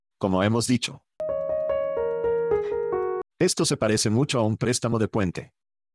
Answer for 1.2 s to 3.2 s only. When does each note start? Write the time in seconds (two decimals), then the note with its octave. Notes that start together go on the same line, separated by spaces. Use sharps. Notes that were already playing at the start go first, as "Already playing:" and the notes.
Already playing: D#5
1.29 C#5
1.49 D#5
1.69 C#5
1.97 A#4
2.24 A#4
2.51 G#4
2.71 A#4
2.92 F#4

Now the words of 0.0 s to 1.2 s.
Como hemos dicho.